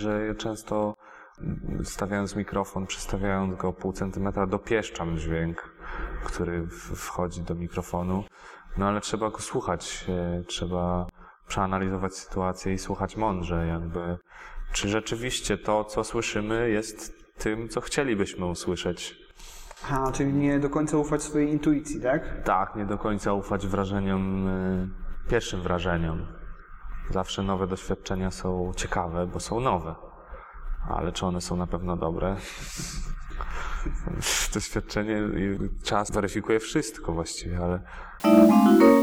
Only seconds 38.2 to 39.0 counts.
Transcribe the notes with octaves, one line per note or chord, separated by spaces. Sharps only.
G3 A3 D#4 E4 D5 E5
G#3 A3 C4 D4 F5
E4 F#4
A#3 C#4 A#4 C#5 D#6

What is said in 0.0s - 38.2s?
że często stawiając mikrofon, przystawiając go pół centymetra, dopieszczam dźwięk, który wchodzi do mikrofonu. No ale trzeba go słuchać, e, trzeba przeanalizować sytuację i słuchać mądrze, jakby czy rzeczywiście to, co słyszymy, jest tym, co chcielibyśmy usłyszeć. A, czyli nie do końca ufać swojej intuicji, tak? Tak, nie do końca ufać wrażeniom, y, pierwszym wrażeniom. Zawsze nowe doświadczenia są ciekawe, bo są nowe. Ale czy one są na pewno dobre? Doświadczenie i czas weryfikuje wszystko właściwie, ale